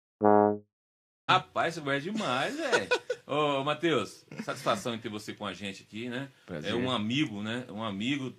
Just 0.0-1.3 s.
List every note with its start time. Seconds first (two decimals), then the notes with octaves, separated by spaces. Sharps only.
0.22 G#2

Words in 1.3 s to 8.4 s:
Rapaz, você é demais, velho. Ô, Matheus, satisfação em ter você com a gente aqui, né? Prazer. É um amigo, né? Um amigo.